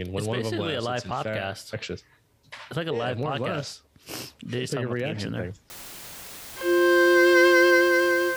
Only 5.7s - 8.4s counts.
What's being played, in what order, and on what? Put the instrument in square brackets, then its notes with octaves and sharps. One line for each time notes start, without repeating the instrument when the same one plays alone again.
[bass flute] F4 [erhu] C5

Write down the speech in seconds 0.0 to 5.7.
And when It's one of them basically a laughs, live it's podcast. infectious. It's like a Yeah, live more or podcast. less. They just like a reaction thing.